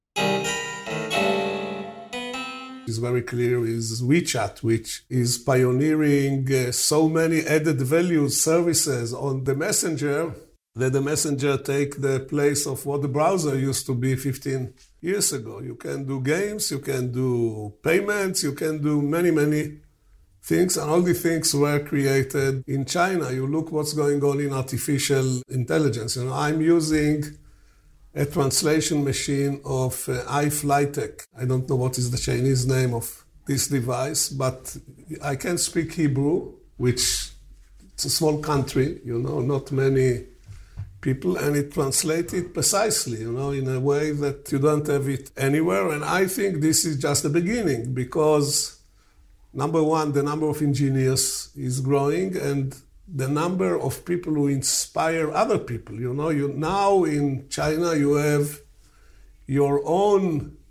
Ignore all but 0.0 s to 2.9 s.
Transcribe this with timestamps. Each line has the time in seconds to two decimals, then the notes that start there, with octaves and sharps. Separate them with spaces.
0.16 C2 D#3 G3 G#4
0.44 A#4 G5 A#5 B5
0.87 A2 D#3
1.11 C#2 G2 A3 D4 F#4 C#6
2.13 B3
2.34 C4